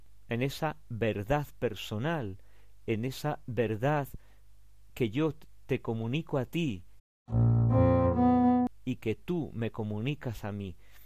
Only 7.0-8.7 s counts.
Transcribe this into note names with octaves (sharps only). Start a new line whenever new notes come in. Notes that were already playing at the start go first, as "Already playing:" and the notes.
A#1
F2 C4
B3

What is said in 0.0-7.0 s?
en esa verdad personal, en esa verdad que yo te comunico a ti